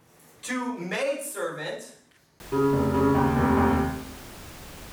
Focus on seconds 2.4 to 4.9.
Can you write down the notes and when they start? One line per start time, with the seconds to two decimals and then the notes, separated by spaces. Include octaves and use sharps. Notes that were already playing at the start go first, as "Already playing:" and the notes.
2.52 C#3
2.73 F1
2.94 C#3
3.15 D#2
3.36 F1
3.57 D#2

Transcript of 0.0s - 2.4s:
to maidservant